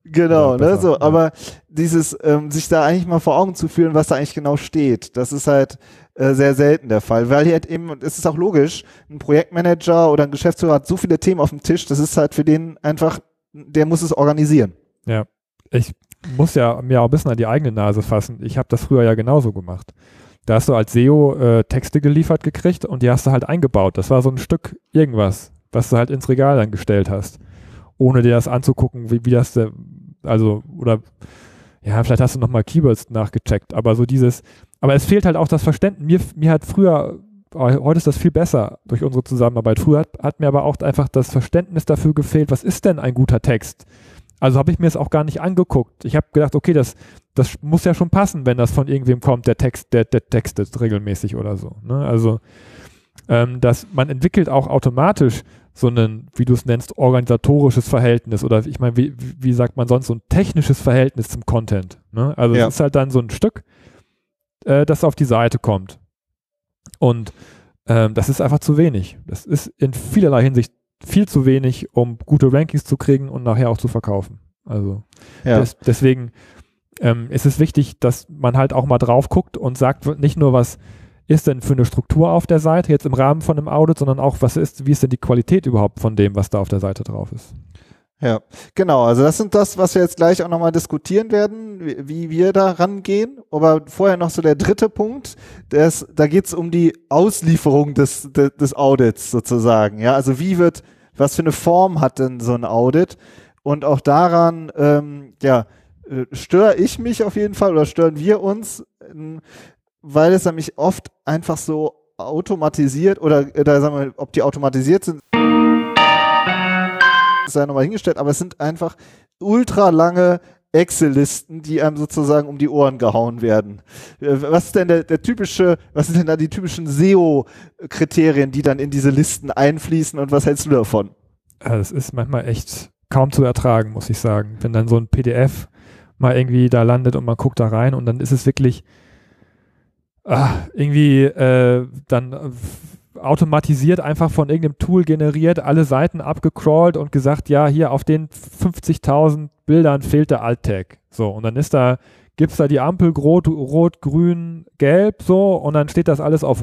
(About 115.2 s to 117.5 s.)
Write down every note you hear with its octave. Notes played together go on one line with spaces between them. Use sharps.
A#3 D#4
D5 D#5 G5 A#5 D#6
F#3 F#5
C6 G6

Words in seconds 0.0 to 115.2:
Genau, Ja, ne? besser, So, ja. aber dieses, ähm, sich da eigentlich mal vor Augen zu führen, was da eigentlich genau steht, das ist halt äh, sehr selten der Fall. Weil hier halt eben, und es ist auch logisch, ein Projektmanager oder ein Geschäftsführer hat so viele Themen auf dem Tisch, das ist halt für den einfach, der muss es organisieren. Ich muss ja mir auch ein bisschen an die eigene Nase fassen. Ich habe das früher ja genauso gemacht. Da hast du als SEO äh, Texte geliefert gekriegt und die hast du halt eingebaut. Das war so ein Stück irgendwas, was du halt ins Regal dann gestellt hast. Ohne dir das anzugucken, wie, wie das, der, also, oder, ja, vielleicht hast du nochmal Keywords nachgecheckt, aber so dieses, aber es fehlt halt auch das Verständnis. Mir, mir hat früher, äh, heute ist das viel besser durch unsere Zusammenarbeit. Früher hat, hat mir aber auch einfach das Verständnis dafür gefehlt, was ist denn ein guter Text? Also habe ich mir es auch gar nicht angeguckt. Ich habe gedacht, okay, das, das muss ja schon passen, wenn das von irgendwem kommt, der Text, der, der textet regelmäßig oder so. Ne? Also ähm, dass man entwickelt auch automatisch so ein, wie du es nennst, organisatorisches Verhältnis oder ich meine, wie, wie sagt man sonst, so ein technisches Verhältnis zum Content. Ne? Also Ja. es ist halt dann so ein Stück, äh, das auf die Seite kommt. Und ähm, das ist einfach zu wenig. Das ist in vielerlei Hinsicht viel zu wenig, um gute Rankings zu kriegen und nachher auch zu verkaufen. Also Ja. des, deswegen ähm, ist es wichtig, dass man halt auch mal drauf guckt und sagt nicht nur, was ist denn für eine Struktur auf der Seite jetzt im Rahmen von einem Audit, sondern auch, was ist, wie ist denn die Qualität überhaupt von dem, was da auf der Seite drauf ist. Ja, genau. Also das sind das, was wir jetzt gleich auch nochmal diskutieren werden, wie, wie wir da rangehen. Aber vorher noch so der dritte Punkt. Das, da geht's um die Auslieferung des, des, des Audits sozusagen. Ja, also wie wird, was für eine Form hat denn so ein Audit? Und auch daran, ähm, ja, äh, störe ich mich auf jeden Fall oder stören wir uns, ähm, weil es nämlich oft einfach so automatisiert oder, oder sagen wir, ob die automatisiert sind,